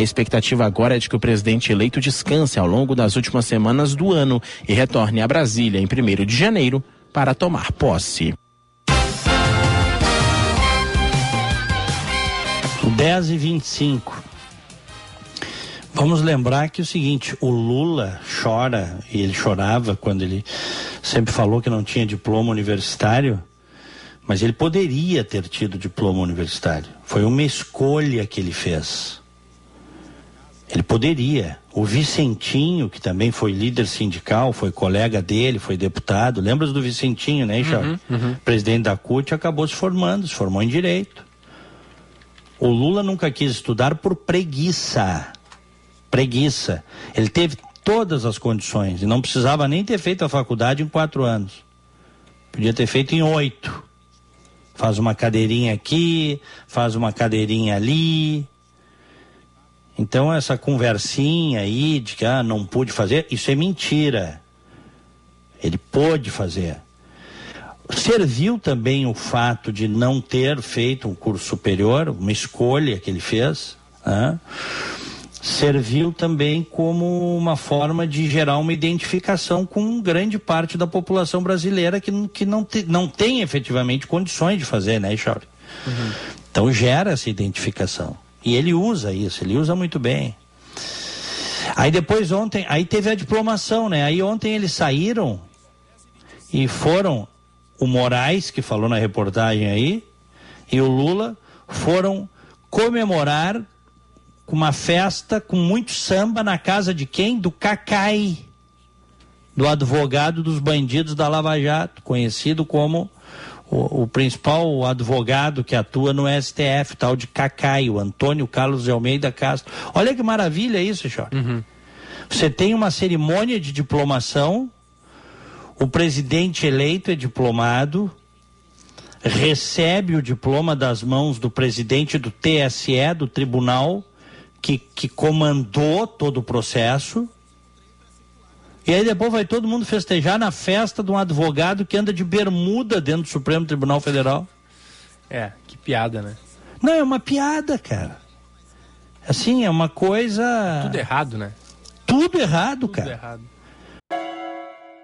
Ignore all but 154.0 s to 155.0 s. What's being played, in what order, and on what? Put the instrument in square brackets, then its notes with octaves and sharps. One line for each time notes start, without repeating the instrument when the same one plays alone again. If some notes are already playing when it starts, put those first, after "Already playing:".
[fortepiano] E4 C#5 F5 F#5